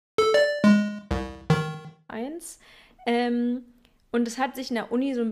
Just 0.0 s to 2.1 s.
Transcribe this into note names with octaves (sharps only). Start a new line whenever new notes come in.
A4
D5
G#3
C2
D#3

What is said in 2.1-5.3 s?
Eins. Ähm, und es hat sich in der Uni so ein